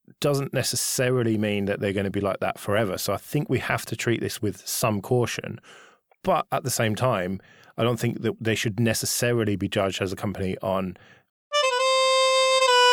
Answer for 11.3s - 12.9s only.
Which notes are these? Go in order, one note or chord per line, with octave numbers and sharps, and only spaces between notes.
D5
C5
B4
C5
C5
B4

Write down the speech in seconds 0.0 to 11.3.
doesn't necessarily mean that they're going to be like that forever. So I think we have to treat this with some caution. But at the same time, I don't think that they should necessarily be judged as a company on